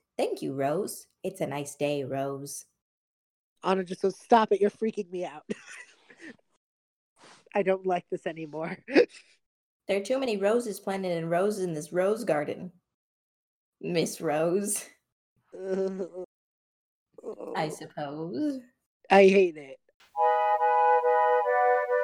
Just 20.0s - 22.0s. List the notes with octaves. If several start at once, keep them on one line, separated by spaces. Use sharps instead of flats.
B4 D#5 G#5 B5
B4 D#5 G#5 B5
B4 D#5 G#5 B5
B4 D5 F#5
B4 D5